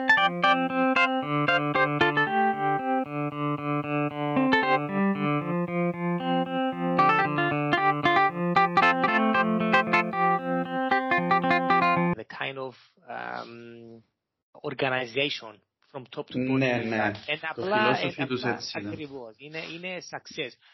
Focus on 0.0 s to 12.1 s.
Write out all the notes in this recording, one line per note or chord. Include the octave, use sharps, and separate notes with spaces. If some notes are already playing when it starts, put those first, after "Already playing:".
Already playing: C4
A5
F3 D5 G5
C4 D5 G5
C4
C4 C5 F5
D3
D3 C5 F5
D3 G4 C5
D3 F4 A4
A4
A3 G4
D3
C4
D3
D3
D3
D3
D3
C4
A4
D3 G4 C5
G3
D3
F3
F3
F3
C4
C4
F3
D3 G4
A4
G4
D3
F4
D3
F4
D3 G4
D3 F4
G4
F3
F3 G4
G4
C4 F4 A4
G4
A3 F4 A4
F3 G4 C5
A3
G4 C5
F3
F4 A4
F3 G4
C4
C4
C4 G4
F4
F3
G4
C4
F4
F3 G4
F4
F3